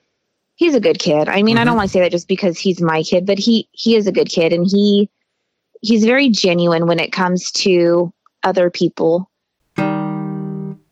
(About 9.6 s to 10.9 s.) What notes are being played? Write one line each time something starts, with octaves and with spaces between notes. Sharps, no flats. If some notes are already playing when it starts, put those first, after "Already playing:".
D#3 G3